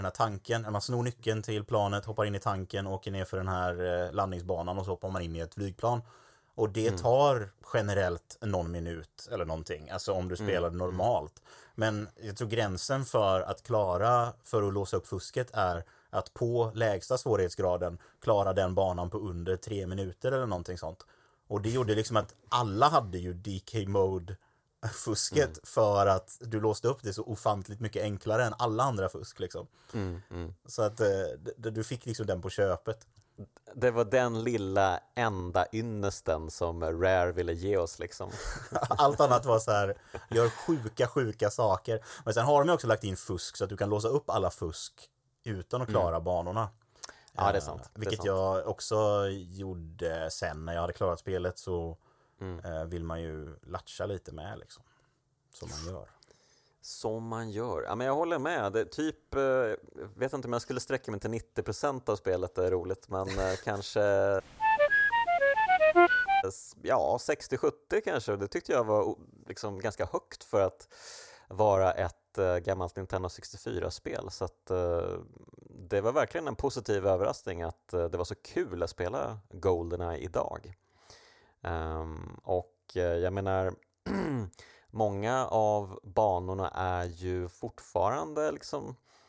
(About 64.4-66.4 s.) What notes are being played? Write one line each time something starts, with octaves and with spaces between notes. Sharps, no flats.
A5
D5
G#6
A#5
F5
C#5
A5
F#5
D#5
F4
F#6
G5